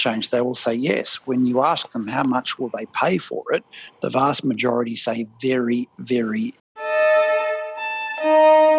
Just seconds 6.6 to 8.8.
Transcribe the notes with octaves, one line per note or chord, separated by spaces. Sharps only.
A4 D#5
A5
D#4 D#5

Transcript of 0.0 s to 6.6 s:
change, they will say yes. When you ask them how much will they pay for it, the vast majority say very, very